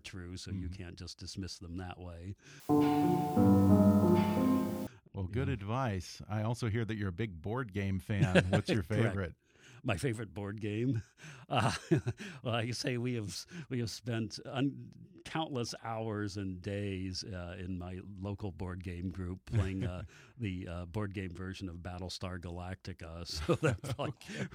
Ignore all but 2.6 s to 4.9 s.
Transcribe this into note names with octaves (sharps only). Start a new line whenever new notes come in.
D3
F3
G2
G#3
F3
C4